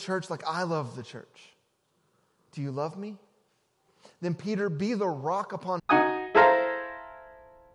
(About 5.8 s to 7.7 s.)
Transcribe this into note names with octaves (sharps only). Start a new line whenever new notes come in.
D#4 F#4 G#5 D#6
E4 G#4 A4 C5 F5 A#5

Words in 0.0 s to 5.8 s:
church like I love the church. Do you love me? Then, Peter, be the rock upon